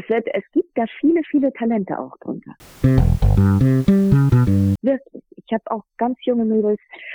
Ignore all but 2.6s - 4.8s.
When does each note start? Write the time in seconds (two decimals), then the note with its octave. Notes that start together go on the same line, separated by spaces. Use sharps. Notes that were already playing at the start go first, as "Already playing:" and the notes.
2.84 C3
2.98 E1
3.22 G1
3.37 G2
3.61 C3
3.88 G3
4.12 C#3
4.32 B2
4.47 G2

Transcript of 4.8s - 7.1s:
Wirklich. Ich habe auch ganz junge Mädels,